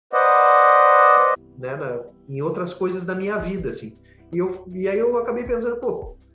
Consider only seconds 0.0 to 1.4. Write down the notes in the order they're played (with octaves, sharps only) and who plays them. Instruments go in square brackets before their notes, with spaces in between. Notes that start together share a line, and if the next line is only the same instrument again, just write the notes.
[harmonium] B4 C5 D5 D#5 F#5